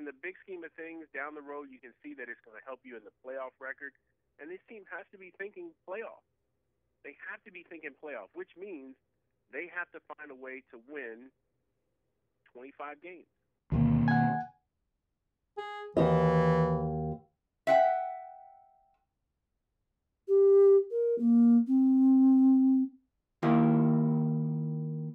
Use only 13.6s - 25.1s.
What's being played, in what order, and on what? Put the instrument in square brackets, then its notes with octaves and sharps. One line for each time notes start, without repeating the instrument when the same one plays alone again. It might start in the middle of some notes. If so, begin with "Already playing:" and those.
[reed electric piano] D2 [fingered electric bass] B2 D#3 A#3
[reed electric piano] F#5 G#5
[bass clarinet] G#4
[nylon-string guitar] D#2 F#4 D#5 [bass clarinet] E3
[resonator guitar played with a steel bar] E5 F#5 G5
[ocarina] G4
A#4
A#3
C4
[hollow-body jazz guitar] D#3 A#3 E4 F#4 D#5